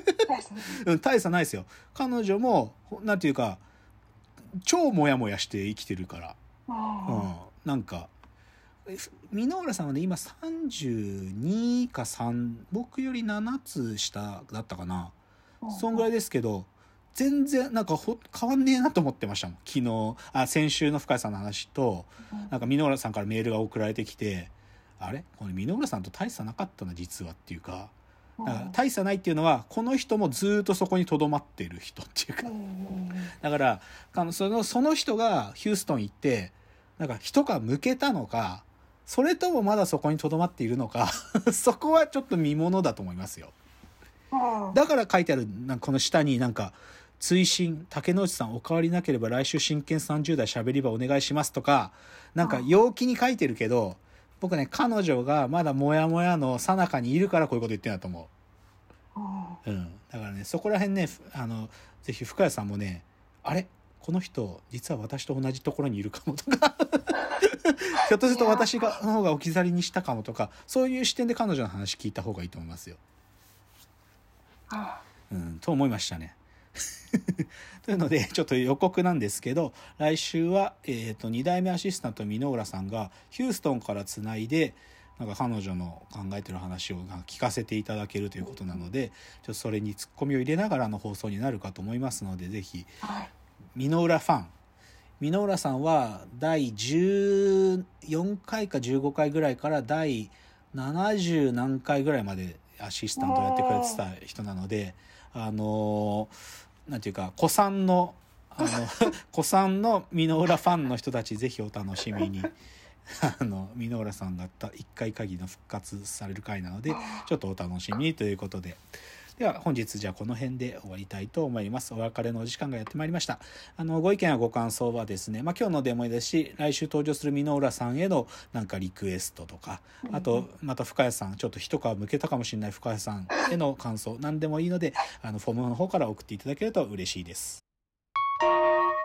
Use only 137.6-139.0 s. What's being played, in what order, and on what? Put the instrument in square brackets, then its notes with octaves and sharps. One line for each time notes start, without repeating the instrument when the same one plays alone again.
[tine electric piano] C#6
[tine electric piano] F4 A#5 [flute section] D#5 C#6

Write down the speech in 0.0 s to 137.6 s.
大差ないですよ。彼女も、ほなんていうか、超モヤモヤして生きてるから。うあん。なんか、箕浦さんはね、今32か3、僕より7つ下だったかな。ーそんぐらいですけど、全然、なんかほ、変わんねえなと思ってましたもん。昨日、あ、先週の深谷さんの話と、うん。なんか箕浦さんからメールが送られてきて、あれ？これ箕浦さんと大差なかったな、実はっていうか、だから大差ないっていうのは、この人もずーっとそこに留まってる人っていうか。う、んだから、あの、その、その人がヒューストン行って、なんか一皮向けたのか、それともまだそこに留まっているのか、そこはちょっと見物だと思いますよ。うんだから書いてある、なんかこの下になんか、追伸、竹之内さんお変わりなければ来週真剣30代喋り場お願いしますとか、なんか陽気に書いてるけど、僕ね、彼女がまだモヤモヤの最中にいるからこういうこと言ってんだと思うんう。うん。だからね、そこら辺ね、ふあの、ぜひ深谷さんもね、あれ？この人、実は私と同じところにいるかもとか、ひょっとすると私が、の方が置き去りにしたかもとか、そういう視点で彼女の話聞いた方がいいと思いますよ。あうん、と思いましたね。というので、ちょっと予告なんですけど、来週は、えっ、と、二代目アシスタント、箕浦さんが、ヒューストンからつないで、なんか彼女の考えてる話を聞かせていただけるということなので、ちょっとそれにツッコミを入れながらの放送になるかと思いますので、ぜひ、はい。箕浦ファン。箕浦さんは第14回か15回ぐらいから第 70何回ぐらいまでアシスタントをやってくれてた人なので、あのーなんていうか、古参の、あの、古参の箕浦ファンの人たちぜひお楽しみに。あの、箕浦さんがた一回限りの復活される回なので、ちょっとお楽しみにということで。では本日じゃあこの辺で終わりたいと思います。お別れのお時間がやってまいりました。あの、ご意見やご感想はですね、まあ、今日のでもいいですし、来週登場する箕浦さんへのなんかリクエストとか、あと、また深谷さん、ちょっと一皮向けたかもしれない深谷さんへの感想、何でもいいので、あの、フォームの方から送っていただけると嬉しいです。